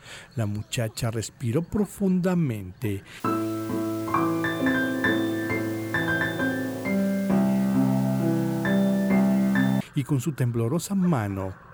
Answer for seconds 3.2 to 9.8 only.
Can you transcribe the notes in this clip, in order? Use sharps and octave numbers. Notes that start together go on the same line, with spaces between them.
A2 E6
A2
C6
E3 D6
A6
C4
A6
G6
A2 A6
A2 C7
E3 A6
G6
A6
C4 G6
G3 C7
C2
C3
E3
G3 A6
C2 C7
C3 A6